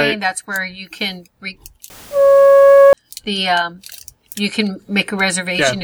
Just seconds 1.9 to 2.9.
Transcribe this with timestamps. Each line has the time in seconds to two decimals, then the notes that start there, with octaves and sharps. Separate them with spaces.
2.14 C#5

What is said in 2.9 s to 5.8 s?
the um, you can make a reservation Yeah.